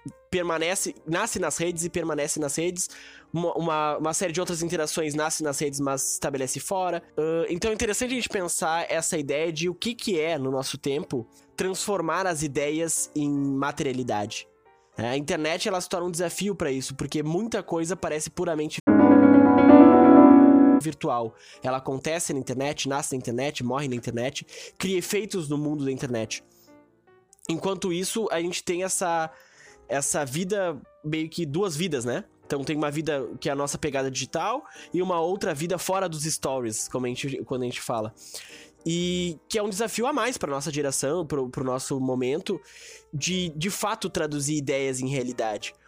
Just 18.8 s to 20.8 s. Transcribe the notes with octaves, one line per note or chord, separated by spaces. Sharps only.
G#2 G#3 C#4
B3 D4
C#4
C#4
C#4
B3
C#4
B3 D4
C#4 E4
D4 F#4
C#4 E4
B3 D4
C#4